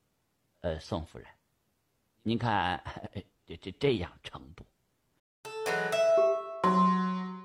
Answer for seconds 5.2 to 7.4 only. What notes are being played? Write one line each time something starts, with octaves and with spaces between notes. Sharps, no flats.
A4
E3 F#3 G#3
E5
G4
F#3 C6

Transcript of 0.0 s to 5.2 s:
呃，宋夫人，您看这这这样成不？